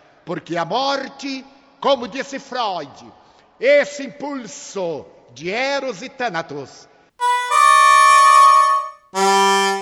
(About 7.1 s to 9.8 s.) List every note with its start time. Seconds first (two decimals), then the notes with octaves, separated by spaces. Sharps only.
7.21 B4
7.51 D5 D#5 C#6
9.15 G3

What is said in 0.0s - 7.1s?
porque a morte, como disse Freud, esse impulso de Eros e Thanatos,